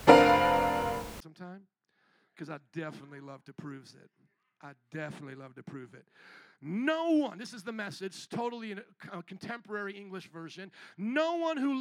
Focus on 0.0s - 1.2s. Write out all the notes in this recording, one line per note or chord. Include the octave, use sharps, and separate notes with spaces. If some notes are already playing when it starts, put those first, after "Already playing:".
F1 C4 D4 A#4 B4 F5